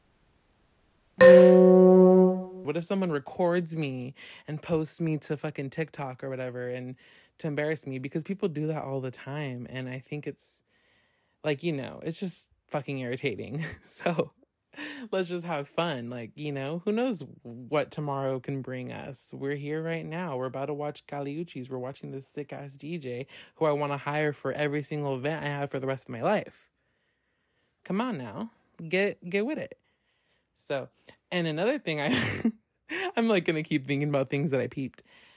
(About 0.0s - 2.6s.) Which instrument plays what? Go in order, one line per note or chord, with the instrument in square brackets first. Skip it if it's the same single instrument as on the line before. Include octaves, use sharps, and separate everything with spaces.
[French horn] F#3 [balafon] C5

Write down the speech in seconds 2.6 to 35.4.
What if someone records me and posts me to fucking tiktok or whatever and to embarrass me? Because people do that all the time and i think it's like you know it's just fucking irritating. So let's just have fun. Like, you know, who knows what tomorrow can bring us? We're here right now. We're about to watch Kali Uchis. We're watching this sick ass DJ who I want to hire for every single event I have for the rest of my life. Come on now. Get get with it. So, and another thing I I'm like going to keep thinking about things that I peeped.